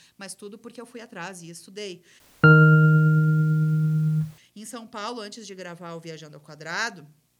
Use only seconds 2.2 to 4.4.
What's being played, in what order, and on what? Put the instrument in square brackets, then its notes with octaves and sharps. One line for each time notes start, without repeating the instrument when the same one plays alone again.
[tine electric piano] D#3 F6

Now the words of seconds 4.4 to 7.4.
Em São Paulo, antes de gravar o Viajando ao Quadrado,